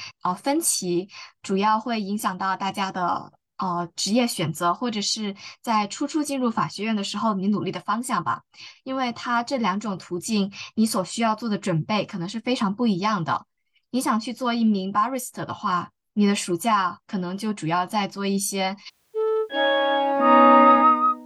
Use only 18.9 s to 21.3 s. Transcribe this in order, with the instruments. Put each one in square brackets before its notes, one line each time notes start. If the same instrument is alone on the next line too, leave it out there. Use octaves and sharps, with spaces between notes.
[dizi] A4
[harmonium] C#4 C#5 [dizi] D#4 [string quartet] G#6
[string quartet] B3 D#4 A#5 [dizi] D#6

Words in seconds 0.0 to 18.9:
呃分歧，主要会影响到大家的呃职业选择，或者是在初初进入法学院的时候你努力的方向吧。因为它这两种途径，你所需要做的准备可能是非常不一样的。你想去做一名 barrister 的话，你的暑假可能就主要在做一些